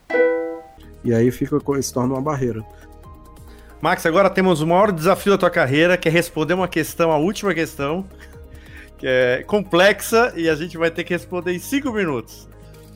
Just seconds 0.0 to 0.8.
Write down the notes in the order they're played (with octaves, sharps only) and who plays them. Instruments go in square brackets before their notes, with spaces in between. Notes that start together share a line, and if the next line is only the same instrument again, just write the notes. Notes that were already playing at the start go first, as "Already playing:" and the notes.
[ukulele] E4 B4 E5 G5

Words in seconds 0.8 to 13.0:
E aí fica, se torna uma barreira. Max, agora temos o maior desafio da tua carreira, que é responder uma questão, a última questão, que é complexa e a gente vai ter que responder em cinco minutos.